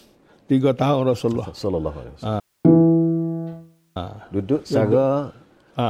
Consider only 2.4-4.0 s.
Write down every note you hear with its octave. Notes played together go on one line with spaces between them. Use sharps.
E3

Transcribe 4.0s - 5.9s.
Ha. Duduk secara Ha.